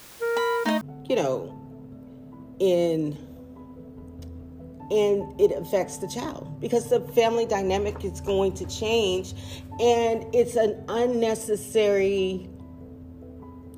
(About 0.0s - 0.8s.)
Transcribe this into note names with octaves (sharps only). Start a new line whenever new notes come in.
A#4
B5
A3 D#4 D#5